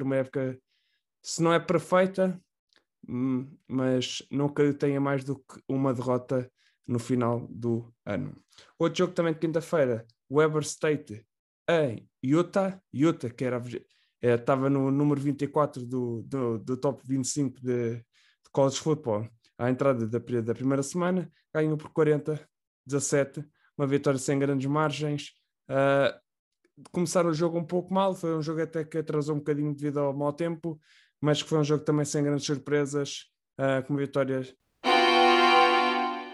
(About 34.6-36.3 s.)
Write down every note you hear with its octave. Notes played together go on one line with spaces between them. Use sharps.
B3 D4 F4 F#4 G5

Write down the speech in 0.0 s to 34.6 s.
uma época, se não é perfeita, hum, mas que tenha mais do que uma derrota no final do ano. Outro jogo também de quinta-feira, Weber State em Utah, Utah que era, estava no número 24 do, do, do top 25 de, de college football à entrada da, da primeira semana, ganhou por 40, 17, uma vitória sem grandes margens. Uh, começaram o jogo um pouco mal, foi um jogo até que atrasou um bocadinho devido ao mau tempo, mas que foi um jogo também sem grandes surpresas, uh, com uma vitória